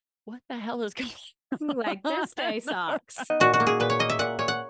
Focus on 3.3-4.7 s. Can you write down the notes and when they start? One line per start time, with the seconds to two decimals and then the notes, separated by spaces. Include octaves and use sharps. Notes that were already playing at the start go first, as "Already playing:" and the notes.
Already playing: B3 D#4
3.40 A#2 F#4
3.53 F#4
3.60 A#3
3.67 G#4
3.80 A#2 B4
3.90 C#5
3.99 A#3 D#5
4.10 E5
4.19 A#2 F#5
4.39 A#2 C#5
4.48 F#5